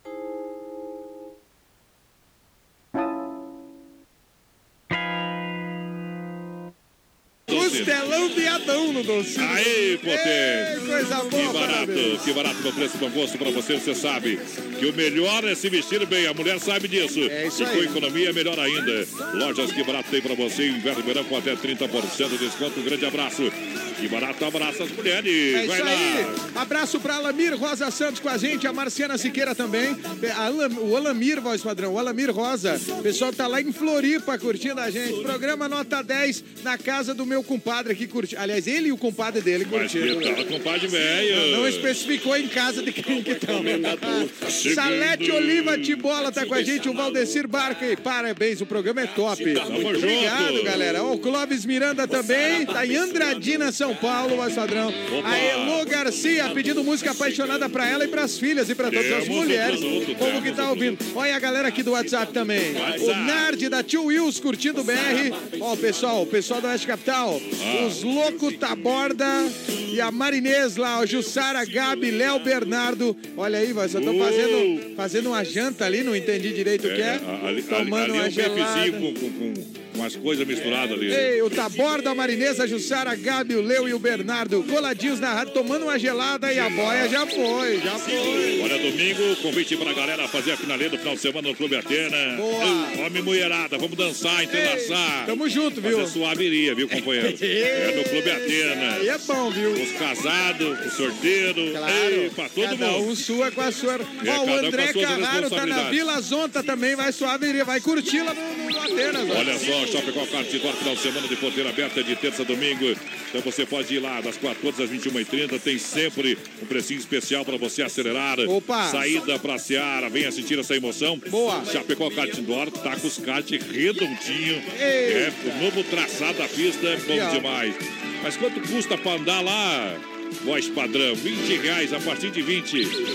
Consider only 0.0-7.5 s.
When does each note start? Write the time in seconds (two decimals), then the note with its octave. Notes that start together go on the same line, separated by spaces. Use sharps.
0.05 D#4 E4 G#4 C5 G#5 A5
2.94 C#4 E4 F4 E5 A5 D#6
4.91 F3 D#4 B4 F5 G#5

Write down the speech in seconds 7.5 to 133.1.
Costelão viadão no doce. Aê, potente! Coisa boa, Que barato, parabéns. que barato, bom preço, bom gosto pra você, você sabe. Que o melhor é se vestir bem, a mulher sabe disso. É isso e com aí. economia, melhor ainda. Lojas Que Barato tem pra você, inverno e verão com até 30% de desconto. Um grande abraço. Que barato abraça as mulheres. É Vai isso lá. aí. Abraço pra Alamir Rosa Santos com a gente, a Marciana Siqueira também. A Alam- o Alamir, voz padrão, o Alamir Rosa. O pessoal tá lá em Floripa curtindo a gente. Programa nota 10 na casa do meu compadre aqui curtindo. Aliás, ele e o compadre dele Mas que curtindo. tal, compadre velho? Não especificou em casa de quem que estão. Chegando. Salete Oliva Tibola tá com a gente, o Valdecir Barca. E parabéns, o programa é top. Tamo junto. Obrigado, galera. Ó, O Clóvis Miranda também, tá em Andradina, São Paulo, voz padrão. Opa. A Elo Garcia pedindo música apaixonada pra ela e pras filhas e pra todas as mulheres. produto, O povo que tá ouvindo. Olha a galera aqui do WhatsApp também. O Nerd da Tio Wills curtindo o BR. Ó, o pessoal, o pessoal da Oeste Capital. Ah. Os Louco Taborda e a Marinês lá, o Jussara, Gabi, Léo Bernardo. Olha aí, vocês estão fazendo, fazendo uma janta ali, não entendi direito o que é. ali, ali, Tomando ali é uma um gelada. bifezinho com, com, com, umas coisas misturadas ali. Ei, o Taborda, a Marinesa, a Jussara, a Gabi, o Leu e o Bernardo, coladinhos na rádio, tomando uma gelada e a boia já foi, já foi. Olha, domingo, convite pra galera fazer a finaleira do final de semana no Clube Atena. Boa. Homem mulherada, vamos dançar, entrelaçar. Tamo junto, viu? Fazer suaviria, viu, companheiro? é no Clube Atena. Aí é bom, viu? Os casados, os sorteiros. Claro. Ei, pra todo cada mundo. um sua com a sua. É, Ó, o um André as Carraro tá na. Vila Zonta também, vai suave, vai curtir lá no, no Atenas. ó. Olha só, Chapecó Cartidor, final de semana de porteira aberta de terça a domingo. Então você pode ir lá das 14 às 21h30. Tem sempre um precinho especial para você acelerar. Opa! Saída pra Seara. Venha sentir essa emoção. Boa! Chapecó Cartidor tá com os kart redondinho. Eita! É, o novo traçado da pista é bom demais. Mas quanto custa pra andar lá? Voz padrão, 20 reais a partir de 20.